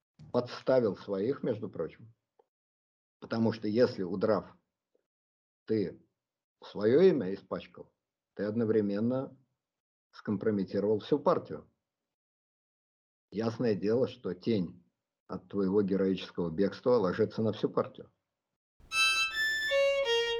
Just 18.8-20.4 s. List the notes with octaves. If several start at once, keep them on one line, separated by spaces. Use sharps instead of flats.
E6 G6
A6
C#5
A#4